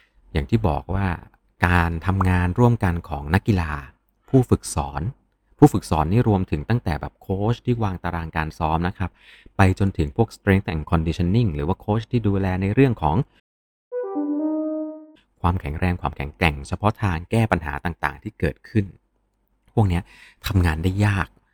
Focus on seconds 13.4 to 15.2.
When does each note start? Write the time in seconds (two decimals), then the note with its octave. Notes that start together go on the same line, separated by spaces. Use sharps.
13.92 B4
14.03 G4
14.15 D4
14.27 D4
14.39 D#4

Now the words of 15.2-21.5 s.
ความแข็งแรงความแข็งแกร่ง เฉพาะทางแก้ปัญหาต่างๆ ที่เกิดขึ้นพวกนี้ทำงานได้ยาก